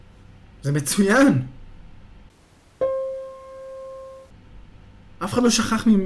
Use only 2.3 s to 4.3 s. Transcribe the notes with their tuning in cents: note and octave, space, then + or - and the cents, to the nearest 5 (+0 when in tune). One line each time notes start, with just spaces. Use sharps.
C5 +25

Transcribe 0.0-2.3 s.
זה מצוין.